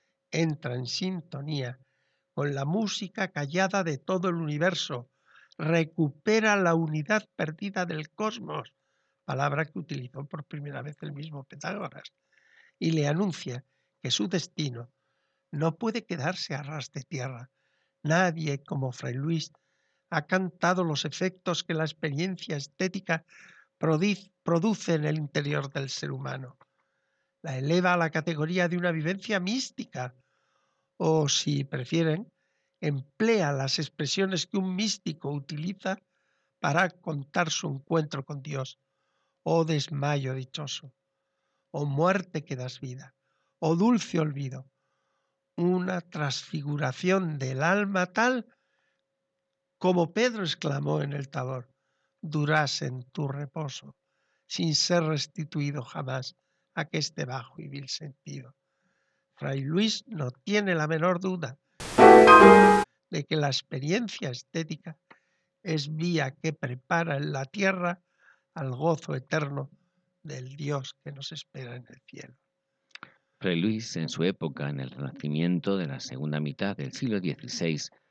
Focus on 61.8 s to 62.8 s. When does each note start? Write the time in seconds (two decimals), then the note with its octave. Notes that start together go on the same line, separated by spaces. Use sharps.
61.98 A3 E4 F#4 G4 B4 F#5
62.27 E4 C6 D#6 G6 D#7
62.40 G3 G#4 A#4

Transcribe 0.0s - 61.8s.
entra en sintonía con la música callada de todo el universo, recupera la unidad perdida del cosmos, palabra que utilizó por primera vez el mismo Pitágoras, y le anuncia que su destino no puede quedarse a ras de tierra. Nadie como Fray Luis ha cantado los efectos que la experiencia estética produce en el interior del ser humano. La eleva a la categoría de una vivencia mística, o si prefieren, emplea las expresiones que un místico utiliza para contar su encuentro con Dios. Oh desmayo dichoso, oh muerte que das vida, oh dulce olvido, una transfiguración del alma tal como Pedro exclamó en el Tabor, durás en tu reposo, sin ser restituido jamás a que este bajo y vil sentido. Fray Luis no tiene la menor duda